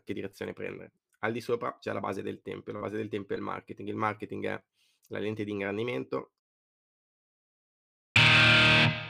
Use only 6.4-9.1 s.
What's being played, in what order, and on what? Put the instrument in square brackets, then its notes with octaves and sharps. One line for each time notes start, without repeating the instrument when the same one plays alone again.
[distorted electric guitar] A#2 D#3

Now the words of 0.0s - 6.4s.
che direzione prendere. Al di sopra c'è la base del tempio, la base del tempio è il marketing. Il marketing è la lente di ingrandimento